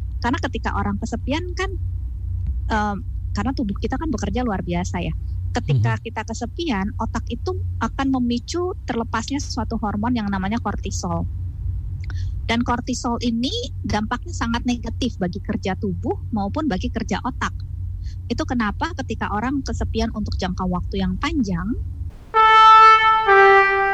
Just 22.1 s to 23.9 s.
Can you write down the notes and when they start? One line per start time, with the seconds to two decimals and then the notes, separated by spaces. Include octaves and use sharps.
22.34 A4
23.27 G4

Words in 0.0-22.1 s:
Karena ketika orang kesepian kan um, karena tubuh kita kan bekerja luar biasa ya. Ketika hmm. kita kesepian otak itu akan memicu terlepasnya sesuatu hormon yang namanya kortisol. Dan kortisol ini dampaknya sangat negatif bagi kerja tubuh maupun bagi kerja otak itu kenapa ketika orang kesepian untuk jangka waktu yang panjang,